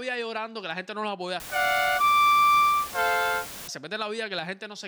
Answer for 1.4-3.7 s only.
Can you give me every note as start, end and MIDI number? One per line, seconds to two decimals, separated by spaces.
1.52 1.99 74
1.52 1.99 77
1.52 1.99 78
1.99 2.83 86
2.93 3.39 69
2.93 3.39 72
2.93 3.39 77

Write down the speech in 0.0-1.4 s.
vida llorando que la gente no los apoya,